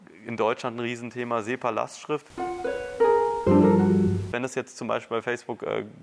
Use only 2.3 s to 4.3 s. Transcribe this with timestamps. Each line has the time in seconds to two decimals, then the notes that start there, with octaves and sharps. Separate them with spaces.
2.37 F4 F#5
2.64 B4 C#5
3.00 G#4 A#4
3.47 G2 F3 G3 D4 E4 C5
3.60 E4 A4 A#4
3.79 F#4